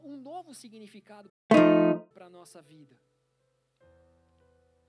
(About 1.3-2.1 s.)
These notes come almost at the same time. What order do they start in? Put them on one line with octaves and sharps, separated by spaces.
A3 D#4 F3